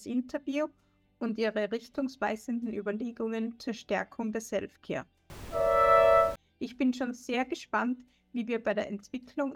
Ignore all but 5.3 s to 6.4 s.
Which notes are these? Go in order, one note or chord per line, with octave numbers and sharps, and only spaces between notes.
A#4 C#5 D5 E5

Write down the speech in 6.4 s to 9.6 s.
Ich bin schon sehr gespannt, wie wir bei der Entwicklung